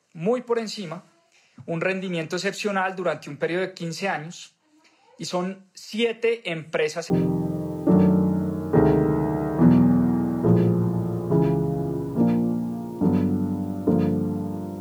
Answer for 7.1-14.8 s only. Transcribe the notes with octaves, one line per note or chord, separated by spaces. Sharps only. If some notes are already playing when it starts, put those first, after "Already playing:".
Already playing: F2 C3 D#3 G3
F#2 D#3 F#3 A3 D4
D2 C3 D#3 G#3
E2 B2 F#3
A#1 A2 F3 G#3
C#2 C#3 E3
A#2 F3 A#3 D4
G2 D3 F#3 B3
G2 D3 F3 A#3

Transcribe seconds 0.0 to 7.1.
muy por encima, un rendimiento excepcional durante un periodo de 15 años y son siete empresas